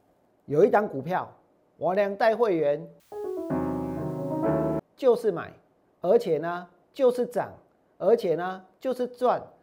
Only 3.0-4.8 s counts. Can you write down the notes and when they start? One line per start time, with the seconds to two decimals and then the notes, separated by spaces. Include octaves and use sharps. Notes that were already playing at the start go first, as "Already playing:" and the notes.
3.12 G#4
3.24 F#4
3.37 E4
3.50 E2 C3 F#3 C4 D#4
3.97 C3 D#3 F#3
4.18 C#4
4.30 D#4
4.43 D#2 D#3 F#3 A3 C#4 E4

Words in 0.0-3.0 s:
有一档股票，我俩带会员